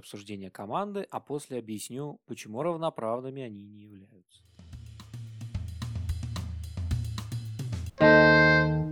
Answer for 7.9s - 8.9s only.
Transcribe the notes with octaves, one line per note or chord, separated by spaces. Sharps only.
D#2 D#3 A4 C5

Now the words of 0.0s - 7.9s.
обсуждение команды, а после объясню, почему равноправными они не являются.